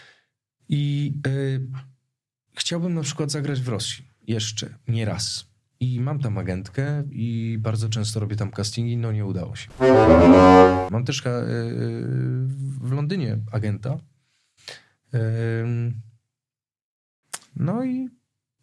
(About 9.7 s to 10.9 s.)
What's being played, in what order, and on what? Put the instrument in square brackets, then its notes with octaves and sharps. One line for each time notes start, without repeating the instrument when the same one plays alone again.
[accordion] C3
A2
E2
F2
F#2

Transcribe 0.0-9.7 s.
I y, chciałbym na przykład zagrać w Rosji jeszcze, nie raz. I mam tam agentkę i bardzo często robię tam castingi, no nie udało się.